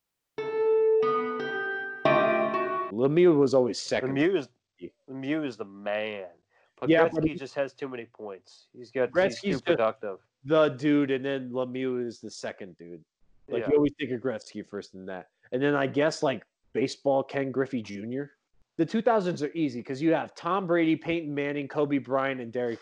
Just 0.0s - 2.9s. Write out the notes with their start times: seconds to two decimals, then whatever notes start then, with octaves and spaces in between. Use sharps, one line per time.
0.38 A4
1.02 B3
1.39 G4
2.05 A3 F4 G4 D#5 E5 G5
2.54 F#4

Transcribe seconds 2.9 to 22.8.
Lemieux was always second. Lemieux is Lemieux is the man. But Yeah, Gretzky but he- just has too many points. He's got he's Gretzky's too just- productive. The dude, and then Lemieux is the second dude. Like yeah. you always think of Gretzky first in that, and then I guess like baseball, Ken Griffey Jr. The 2000s are easy because you have Tom Brady, Peyton Manning, Kobe Bryant, and Derek